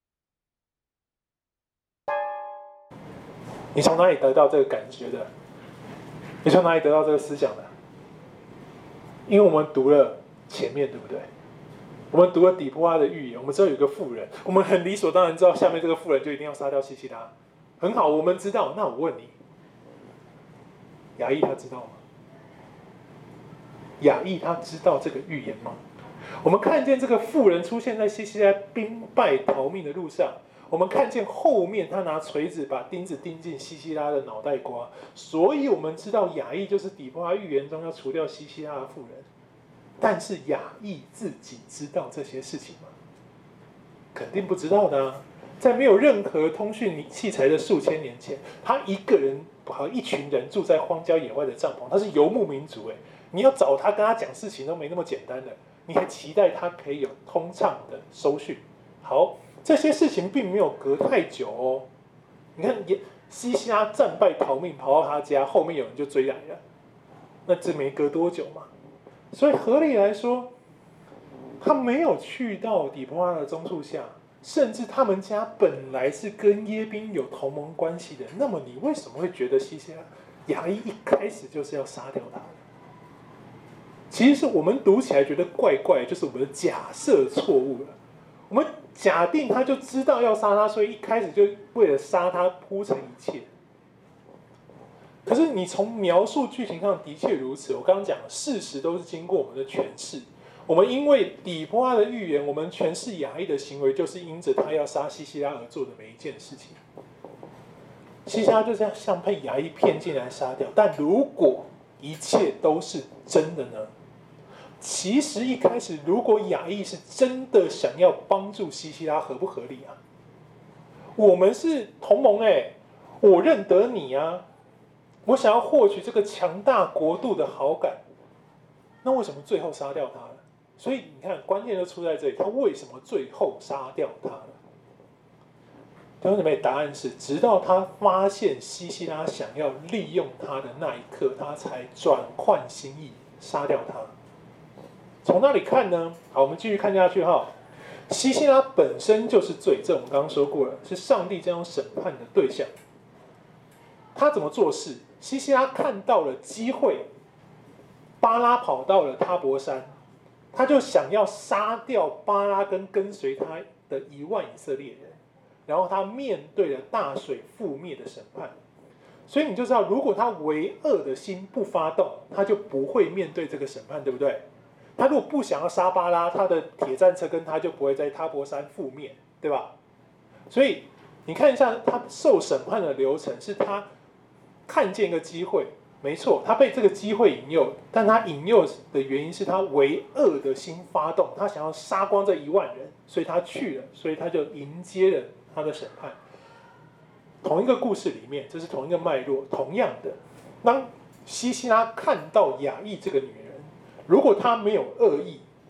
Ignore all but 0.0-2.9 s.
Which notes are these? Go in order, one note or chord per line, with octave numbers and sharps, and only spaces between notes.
D5 G#5 A5 C6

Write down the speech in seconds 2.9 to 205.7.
你从哪里得到这个感觉的？你从哪里得到这个思想的？因为我们读了前面，对不对？我们读了底波拉的预言，我们知道有个妇人，我们很理所当然知道下面这个妇人就一定要杀掉西西拉。很好，我们知道。那我问你，雅意他知道吗？雅意他知道这个预言吗？我们看见这个妇人出现在西西拉兵败逃命的路上。我们看见后面，他拿锤子把钉子钉进西西拉的脑袋瓜，所以我们知道雅意就是底波拉预言中要除掉西西拉的妇人。但是雅意自己知道这些事情吗？肯定不知道的。在没有任何通讯器材的数千年前，他一个人和一群人住在荒郊野外的帐篷，他是游牧民族诶，你要找他跟他讲事情都没那么简单的，你还期待他可以有通畅的收讯？好。这些事情并没有隔太久哦，你看，西西拉战败逃命跑到他家，后面有人就追来了，那这没隔多久嘛，所以合理来说，他没有去到底波拉的棕树下，甚至他们家本来是跟耶宾有同盟关系的，那么你为什么会觉得西西拉牙医一开始就是要杀掉他？其实是我们读起来觉得怪怪，就是我们的假设错误了。我们假定他就知道要杀他，所以一开始就为了杀他铺成一切。可是你从描述剧情上的确如此。我刚刚讲的事实都是经过我们的诠释。我们因为底波拉的预言，我们诠释雅意的行为就是因着他要杀西西拉而做的每一件事情。西西拉就这样像被雅意骗进来杀掉。但如果一切都是真的呢？其实一开始，如果雅意是真的想要帮助西西拉，合不合理啊？我们是同盟哎，我认得你啊，我想要获取这个强大国度的好感，那为什么最后杀掉他了？所以你看，关键就出在这里，他为什么最后杀掉他了？弟兄姊妹，答案是，直到他发现西西拉想要利用他的那一刻，他才转换心意，杀掉他。从那里看呢？好，我们继续看下去哈。西西拉本身就是罪，证我们刚刚说过了，是上帝将要审判的对象。他怎么做事？西西拉看到了机会，巴拉跑到了他伯山，他就想要杀掉巴拉跟跟随他的一万以色列人。然后他面对了大水覆灭的审判，所以你就知道，如果他为恶的心不发动，他就不会面对这个审判，对不对？他如果不想要杀巴拉，他的铁战车跟他就不会在他泊山覆灭，对吧？所以你看一下他受审判的流程，是他看见一个机会，没错，他被这个机会引诱，但他引诱的原因是他为恶的心发动，他想要杀光这一万人，所以他去了，所以他就迎接了。他的审判，同一个故事里面，这是同一个脉络。同样的，当西西拉看到雅意这个女，如果他没有恶意，